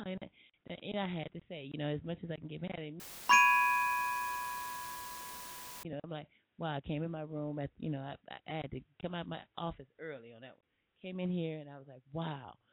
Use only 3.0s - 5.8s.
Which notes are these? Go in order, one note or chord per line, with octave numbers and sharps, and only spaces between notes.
B5 C#6 G#6 D7 D#7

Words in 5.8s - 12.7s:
you know, I'm like, wow. I came in my room at, you know, I, I had to come out of my office early on that one. Came in here and I was like, wow,